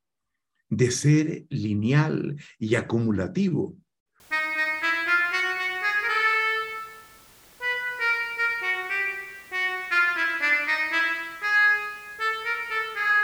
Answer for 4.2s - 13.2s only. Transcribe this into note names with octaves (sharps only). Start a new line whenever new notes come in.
D#4
D#4
E4
F4
F#4
F#4
G#4
A#4
A4
B4
A#4
A#4
F#4
G4
F#4
F4
E4
D4
D#4
E4
G#4
A4
A#4
A4
G#4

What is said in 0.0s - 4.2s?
de ser lineal y acumulativo,